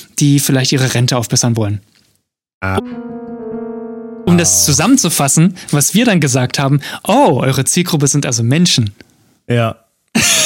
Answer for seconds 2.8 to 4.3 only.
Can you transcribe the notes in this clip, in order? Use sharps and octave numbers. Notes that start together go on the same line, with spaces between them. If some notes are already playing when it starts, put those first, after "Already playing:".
Already playing: B3
A#3
A#3
A#3
A3
A#3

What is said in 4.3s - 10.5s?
Um das zusammenzufassen, was wir dann gesagt haben, oh, eure Zielgruppe sind also Menschen. Ja.